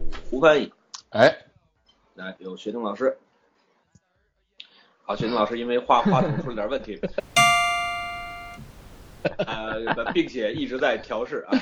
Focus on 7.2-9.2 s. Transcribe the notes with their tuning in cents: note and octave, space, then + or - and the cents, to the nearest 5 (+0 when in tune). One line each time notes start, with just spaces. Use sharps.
F5 +0 D6 +0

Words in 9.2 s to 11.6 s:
呃，并且一直在调试啊。